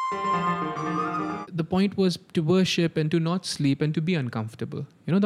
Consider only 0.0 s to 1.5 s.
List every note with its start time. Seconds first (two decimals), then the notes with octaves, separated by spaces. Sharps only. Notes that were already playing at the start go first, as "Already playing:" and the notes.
Already playing: C6
0.12 G3
0.24 G3
0.33 F3
0.47 F3
0.62 D#3
0.76 D#3 D6
0.86 F3
0.97 D#3 D#6
1.05 F6
1.08 F3
1.12 D#6
1.19 G3 D6
1.30 G#3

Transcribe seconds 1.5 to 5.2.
the point was to worship and to not sleep and to be uncomfortable you know